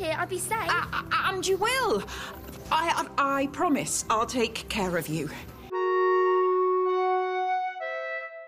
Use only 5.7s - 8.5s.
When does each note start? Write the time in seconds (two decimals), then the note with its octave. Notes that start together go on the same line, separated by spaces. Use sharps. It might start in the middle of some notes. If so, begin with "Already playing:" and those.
5.72 F#4 G#4 A#4 A#5
6.86 F#5
7.80 C5 E5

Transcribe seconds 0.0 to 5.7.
here, I'd be safe. And you will. I, I, I promise I'll take care of you.